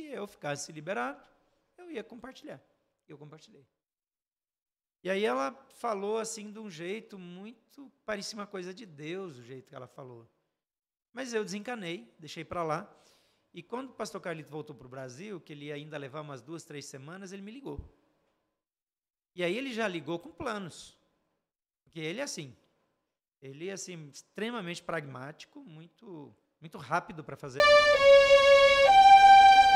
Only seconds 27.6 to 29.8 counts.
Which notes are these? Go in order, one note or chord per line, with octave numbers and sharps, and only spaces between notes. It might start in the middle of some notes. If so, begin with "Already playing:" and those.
Already playing: D5
C#5
G5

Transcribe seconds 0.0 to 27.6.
eu ficasse liberado, eu ia compartilhar. E eu compartilhei. E aí ela falou assim de um jeito muito parecia uma coisa de Deus, o jeito que ela falou. Mas eu desencanei, deixei para lá. E quando o pastor Carlito voltou para o Brasil, que ele ia ainda levar umas duas, três semanas, ele me ligou. E aí ele já ligou com planos. Porque ele é assim. Ele é assim, extremamente pragmático, muito, muito rápido para fazer